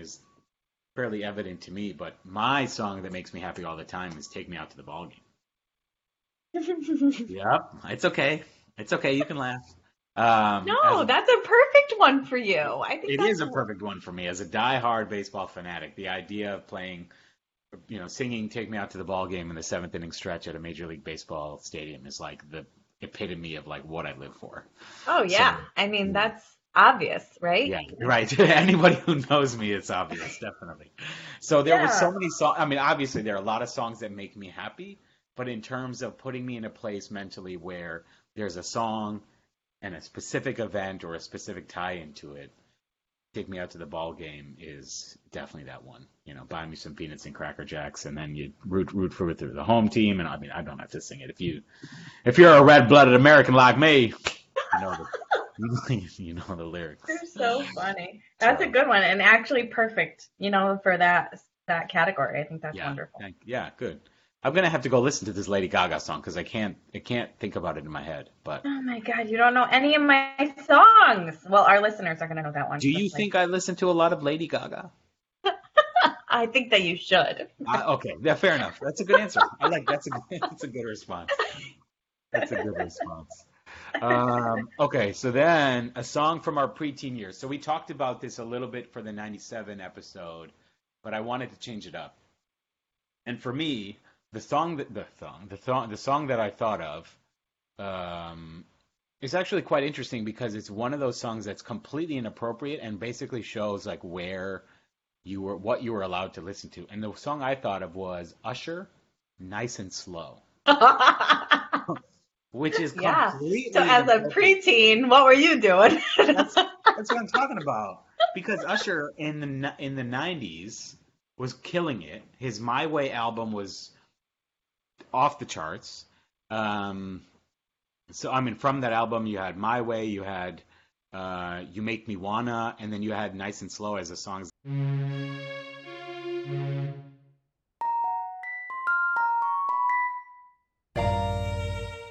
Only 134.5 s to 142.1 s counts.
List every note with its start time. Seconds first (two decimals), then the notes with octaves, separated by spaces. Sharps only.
134.63 C#3
135.06 C#5
135.82 F4
136.43 C#3
137.81 A#5
138.04 F#5
138.43 B6
138.70 C6
138.87 F6
139.17 A#5
139.42 C#6
139.69 B5
139.89 B6
140.96 A1 F#2 G3 A#4 D5 F5 A#5